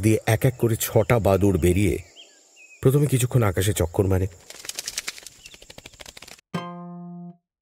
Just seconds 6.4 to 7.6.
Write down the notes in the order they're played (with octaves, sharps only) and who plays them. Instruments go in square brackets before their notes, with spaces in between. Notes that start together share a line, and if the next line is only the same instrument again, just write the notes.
[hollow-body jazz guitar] F3 C6